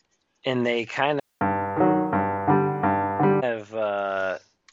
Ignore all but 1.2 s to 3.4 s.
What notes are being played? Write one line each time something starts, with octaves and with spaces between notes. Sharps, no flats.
G2
D#3 F#3
G2
D3 G3
G2
D3 G3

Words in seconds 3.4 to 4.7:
of uh